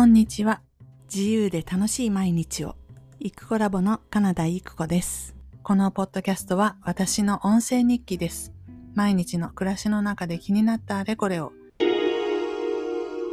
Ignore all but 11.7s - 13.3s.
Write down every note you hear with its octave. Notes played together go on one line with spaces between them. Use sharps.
D#4 F4 F#4 G#4 A#4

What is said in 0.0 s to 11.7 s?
こんにちは。自由で楽しい毎日を。イクコラボのカナダイクコです。このポッドキャストは私の音声日記です。毎日の暮らしの中で気になったあれこれを